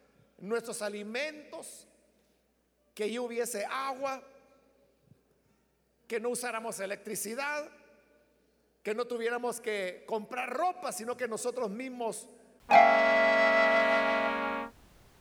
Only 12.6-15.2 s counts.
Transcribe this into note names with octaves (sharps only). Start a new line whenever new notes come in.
G#3 A#3 C#4 E5 F5 G5 G#5